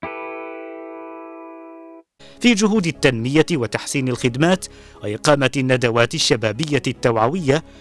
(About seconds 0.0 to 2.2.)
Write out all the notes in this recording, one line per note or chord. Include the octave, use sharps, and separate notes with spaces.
E4 G4 A4 B4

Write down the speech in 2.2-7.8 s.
في جهود التنمية وتحسين الخدمات وإقامة الندوات الشبابية التوعوية